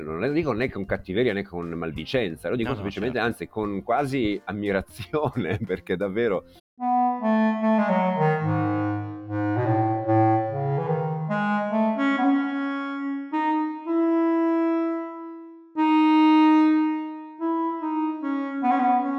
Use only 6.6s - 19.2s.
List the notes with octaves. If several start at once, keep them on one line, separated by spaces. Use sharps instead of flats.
B3
A3
A3
G#3
F#3
D#3
G#2
G#2
B2
A2
A2
C#3
E3
D#3
G#3
A3
C#4
B3
C#4
D#4
E4
D#4
E4
D#4
C#4
B3
C#4
B3
C#4